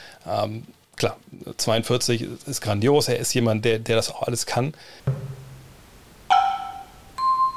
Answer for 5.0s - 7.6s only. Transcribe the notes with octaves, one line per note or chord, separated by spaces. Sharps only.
C3
F#5 G5 E6
C6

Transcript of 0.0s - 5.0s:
Ähm, klar, 42 ist grandios, er ist jemand, der, der das auch alles kann.